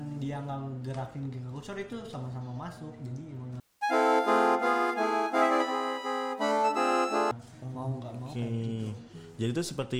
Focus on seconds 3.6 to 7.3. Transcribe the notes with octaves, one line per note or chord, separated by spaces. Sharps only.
G#5
C4 E4 A4 F5
A3 C4 F4 G#4
B3 F4 G#4 F5
A3 E4 G#4 G#5
C4 E4 G#4 F5
E5
D5
B5
C4 G#4
C4 G#4
A3 D4 A4 B5
E6
C4 F4 G#4 E6
A3 D4 F4 G#4